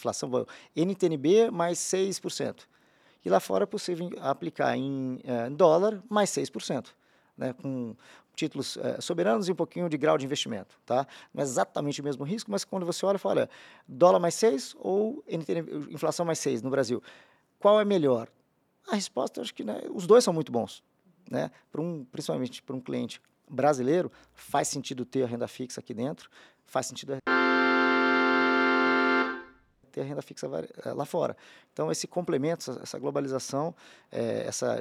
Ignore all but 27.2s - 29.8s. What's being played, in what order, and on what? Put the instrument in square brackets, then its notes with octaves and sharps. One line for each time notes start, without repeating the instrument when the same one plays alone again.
[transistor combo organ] C4 F4 G4 A4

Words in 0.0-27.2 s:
inflação, NTNB mais 6%. E lá fora é possível aplicar em, em dólar mais 6%. Né, com títulos é, soberanos e um pouquinho de grau de investimento, tá? Não é exatamente o mesmo risco, mas quando você olha, fala, olha, dólar mais 6 ou inflação mais 6 no Brasil, qual é melhor? A resposta, acho que né, os dois são muito bons, né? Para um, principalmente para um cliente brasileiro, faz sentido ter a renda fixa aqui dentro, faz sentido